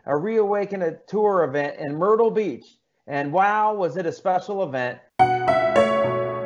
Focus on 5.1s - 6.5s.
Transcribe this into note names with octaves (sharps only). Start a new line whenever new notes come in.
B2 F#5
C#2 E5
A3 C#5
B2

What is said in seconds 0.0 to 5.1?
a Reawaken a Tour event in Myrtle Beach. And wow, was it a special event!